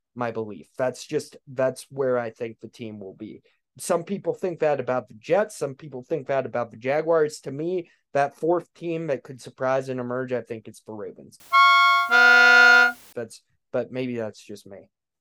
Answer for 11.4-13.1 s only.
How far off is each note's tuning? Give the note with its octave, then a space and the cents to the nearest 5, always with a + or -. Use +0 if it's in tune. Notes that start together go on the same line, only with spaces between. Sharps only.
F5 -5 C#6 -15
B3 +0 F5 +30